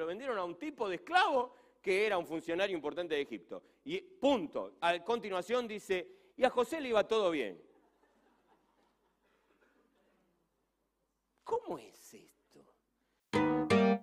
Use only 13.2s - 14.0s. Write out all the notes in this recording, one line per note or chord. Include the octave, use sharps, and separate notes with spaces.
D#2 B3
G3 A#3